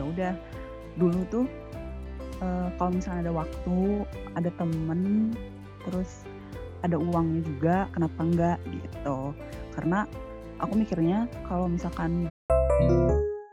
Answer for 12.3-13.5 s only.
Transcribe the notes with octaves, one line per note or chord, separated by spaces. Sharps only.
C2 C5 E5
B4 D5
C3 E3 B3
F4
D2 G#4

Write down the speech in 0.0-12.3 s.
udah dulu tuh uh, kalau misalnya ada waktu, ada temen, terus ada uangnya juga, kenapa enggak gitu. Karena aku mikirnya kalau misalkan